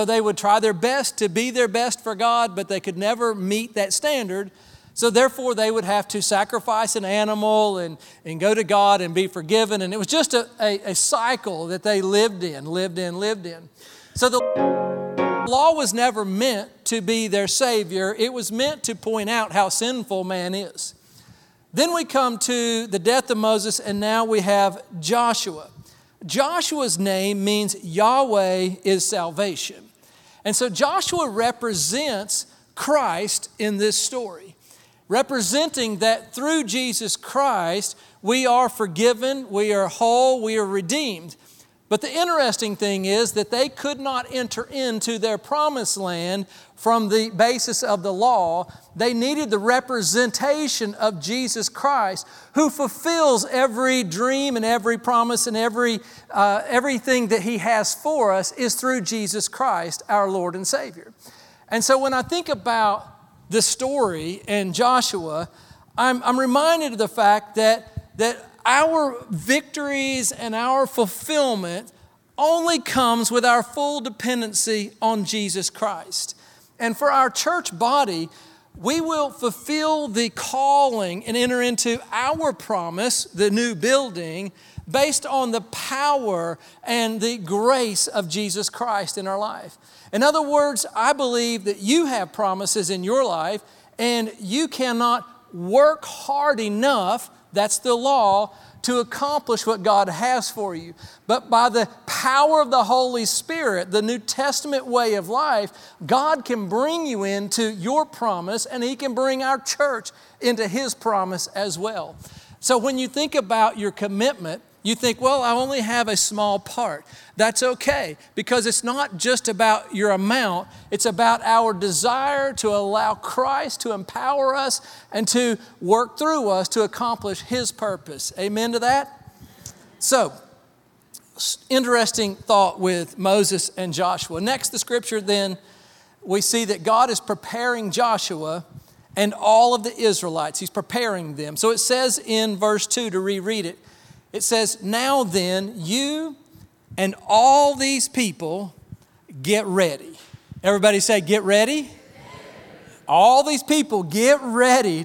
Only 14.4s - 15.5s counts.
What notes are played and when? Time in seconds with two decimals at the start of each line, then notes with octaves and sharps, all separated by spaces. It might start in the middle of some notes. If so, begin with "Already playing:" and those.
Already playing: A#3 C5 D#5
14.56 C#3 F#3 C#4
15.18 C#3 F#3 C#4 A#4 C#5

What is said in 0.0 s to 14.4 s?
they would try their best to be their best for God, but they could never meet that standard. So therefore, they would have to sacrifice an animal and, and go to God and be forgiven. And it was just a, a, a cycle that they lived in, lived in, lived in. So the